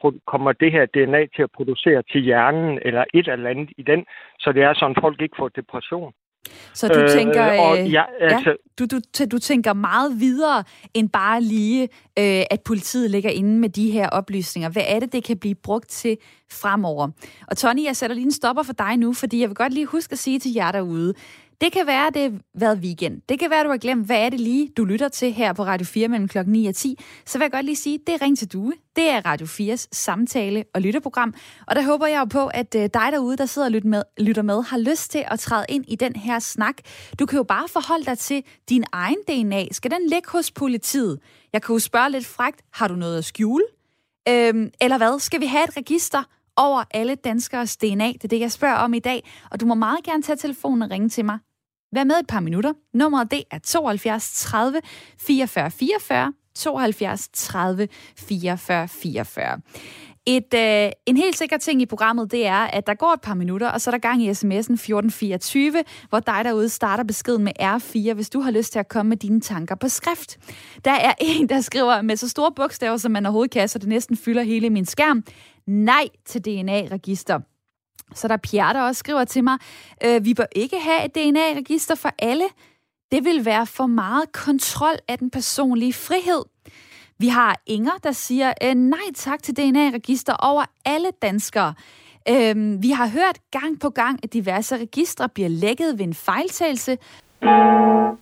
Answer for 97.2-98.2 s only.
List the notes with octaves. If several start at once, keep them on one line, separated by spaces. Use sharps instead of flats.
A#2 A3 A#3 G#5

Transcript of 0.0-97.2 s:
kommer det her DNA til at producere til hjernen, eller et eller andet i den, så det er sådan, folk ikke får depression. Så du øh, tænker, og, ja, altså, ja, du, du, du tænker meget videre end bare lige, øh, at politiet ligger inde med de her oplysninger. Hvad er det, det kan blive brugt til fremover? Og Tony, jeg sætter lige en stopper for dig nu, fordi jeg vil godt lige huske at sige til jer derude, det kan være, det har været weekend. Det kan være, du har glemt, hvad er det lige, du lytter til her på Radio 4 mellem klokken 9 og 10. Så vil jeg godt lige sige, det er Ring til Due. Det er Radio 4's samtale- og lytterprogram. Og der håber jeg jo på, at øh, dig derude, der sidder og lytter med, lytter med, har lyst til at træde ind i den her snak. Du kan jo bare forholde dig til din egen DNA. Skal den ligge hos politiet? Jeg kan jo spørge lidt frægt, har du noget at skjule? Øhm, eller hvad? Skal vi have et register over alle danskers DNA? Det er det, jeg spørger om i dag. Og du må meget gerne tage telefonen og ringe til mig. Vær med et par minutter. Nummeret det er 72 30 44 44. 72 30 44 44. Et, øh, en helt sikker ting i programmet, det er, at der går et par minutter, og så er der gang i sms'en 1424, hvor dig derude starter beskeden med R4, hvis du har lyst til at komme med dine tanker på skrift. Der er en, der skriver med så store bogstaver, som man overhovedet kan, så det næsten fylder hele min skærm. Nej til DNA-register. Så der Pierre, der også skriver til mig, øh, vi bør ikke have et DNA-register for alle. Det vil være for meget kontrol af den personlige frihed. Vi har Inger, der siger øh, nej tak til DNA-register over alle danskere. Øhm, vi har hørt gang på gang, at diverse registre bliver lækket ved en fejltagelse.